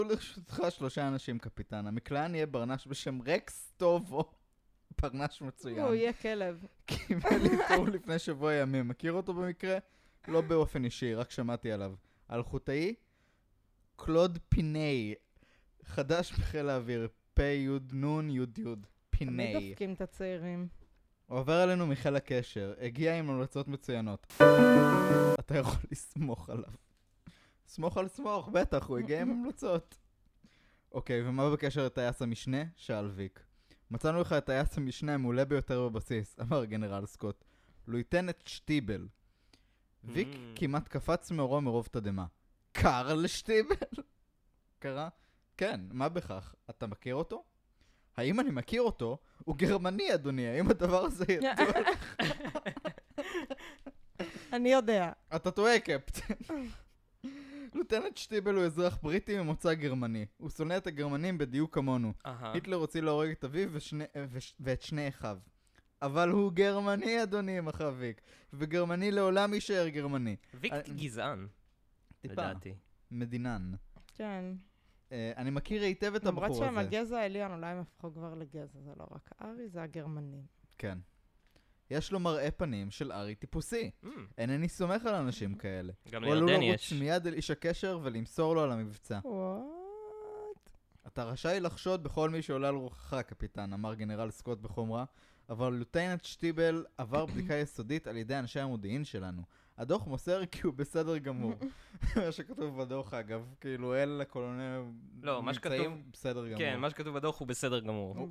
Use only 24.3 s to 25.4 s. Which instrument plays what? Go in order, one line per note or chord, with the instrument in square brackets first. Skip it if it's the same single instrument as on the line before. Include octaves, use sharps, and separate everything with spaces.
[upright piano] D3 B4 D5
B3
D3
F#3
D3